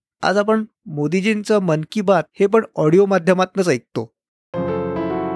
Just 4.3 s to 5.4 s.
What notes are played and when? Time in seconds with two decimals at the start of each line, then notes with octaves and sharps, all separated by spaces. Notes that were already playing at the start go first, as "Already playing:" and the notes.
4.54 F#2 C#3 F3 C5
4.68 A4
4.96 E4
5.10 F#4